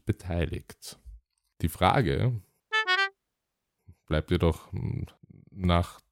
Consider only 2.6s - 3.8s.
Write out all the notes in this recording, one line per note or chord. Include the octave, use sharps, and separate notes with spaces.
A4
F#4
G4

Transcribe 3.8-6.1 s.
bleibt jedoch hm, nach